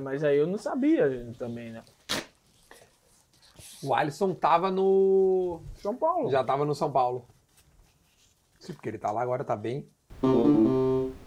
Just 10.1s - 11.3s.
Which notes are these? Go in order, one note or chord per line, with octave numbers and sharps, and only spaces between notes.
C3
A#2
D3
A2
C3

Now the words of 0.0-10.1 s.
Mas aí eu não sabia também, né? O Alisson tava no. São Paulo. Já tava no São Paulo. Sim, porque ele tá lá agora, tá bem.